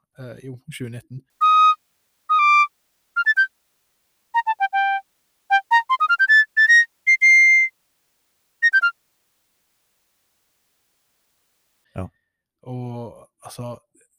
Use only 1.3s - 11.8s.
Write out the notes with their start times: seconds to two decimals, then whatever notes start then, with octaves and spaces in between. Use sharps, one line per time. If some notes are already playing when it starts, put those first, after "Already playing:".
1.41 D#6
2.30 D#6
2.39 D6
3.17 F6
3.26 A6
3.37 G6
4.34 A#5
4.47 A5
4.60 G5
4.73 G5
5.50 G5
5.71 A#5
5.90 C6
6.00 D#6
6.09 F6
6.20 G6
6.29 A6
6.57 A6
6.68 A#6
7.07 C7
7.22 C7
8.63 A#6
8.73 G6
8.82 F6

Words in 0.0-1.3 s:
Uh, jo, 2019.